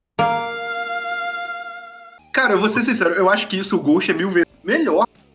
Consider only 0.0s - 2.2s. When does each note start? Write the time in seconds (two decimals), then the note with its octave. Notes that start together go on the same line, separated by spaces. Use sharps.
0.19 A#3 F5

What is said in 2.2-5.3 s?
Cara, eu vou ser sincero, eu acho que isso o Ghost é mil vezes melhor,